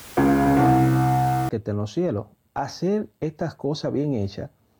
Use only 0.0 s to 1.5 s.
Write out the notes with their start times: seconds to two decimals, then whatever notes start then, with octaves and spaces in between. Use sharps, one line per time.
0.17 C#2 C#3
0.46 C#3
0.56 C2 C3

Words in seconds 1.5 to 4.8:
que está en los cielos. Hacer estas cosas bien hechas